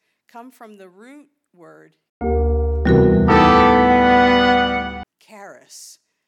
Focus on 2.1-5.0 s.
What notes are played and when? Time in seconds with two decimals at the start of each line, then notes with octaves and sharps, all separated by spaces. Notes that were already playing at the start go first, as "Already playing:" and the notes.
2.21 D2 A#3 G4
2.85 E2 C3 G3 F#4 A#4
3.28 A2 B3 D#4 G4 A4
3.88 G3 F#5